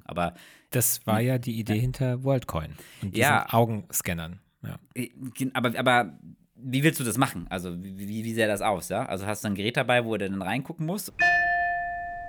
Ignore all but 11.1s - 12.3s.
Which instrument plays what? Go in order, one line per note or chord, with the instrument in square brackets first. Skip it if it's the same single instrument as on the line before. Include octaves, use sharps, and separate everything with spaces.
[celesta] F5 A6 D#7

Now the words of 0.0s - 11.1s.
Aber das war ja die Idee ja. hinter WorldCoin und diesen ja. Augenscannern. Ja. Äh, aber, aber wie willst du das machen? Also, wie, wie sähe das aus, ja? Also, hast du ein Gerät dabei, wo du dann reingucken musst?